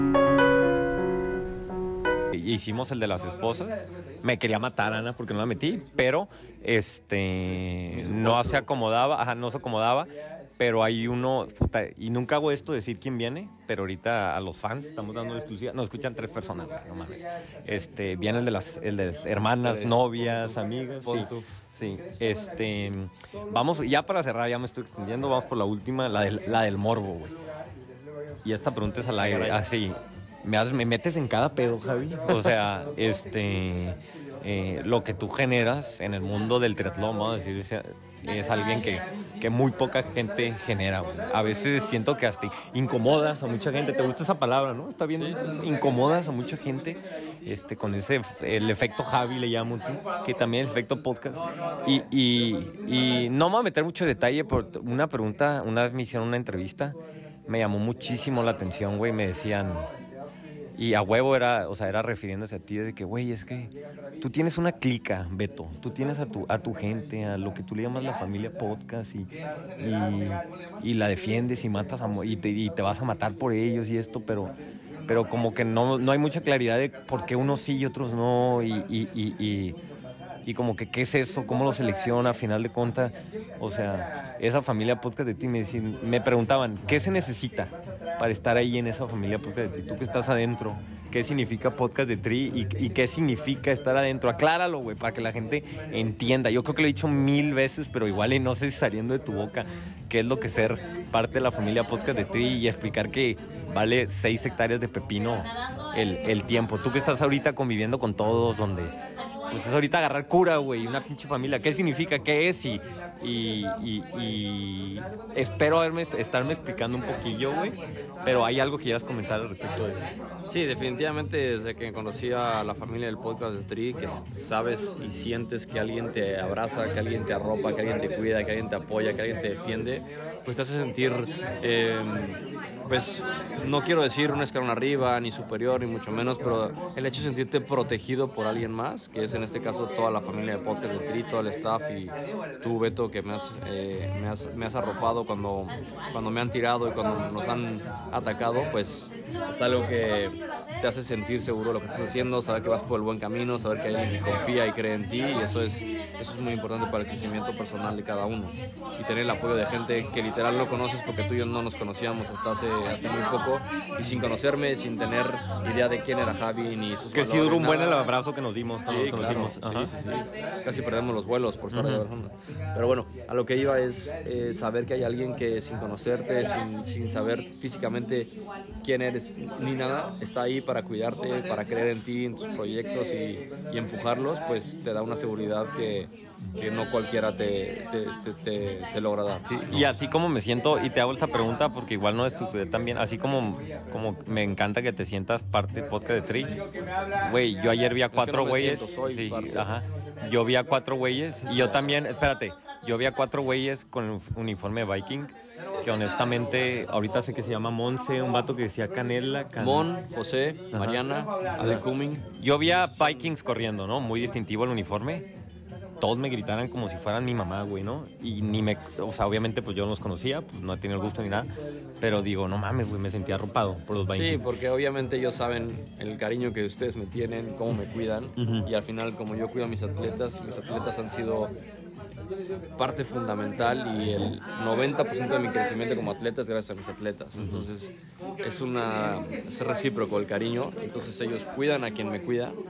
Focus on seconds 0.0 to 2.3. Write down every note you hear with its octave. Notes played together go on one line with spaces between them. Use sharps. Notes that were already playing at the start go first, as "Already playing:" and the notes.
Already playing: C#3 F#3
C#5
C#3
B4
F4
F#3
F#3
F#3
D#4 B4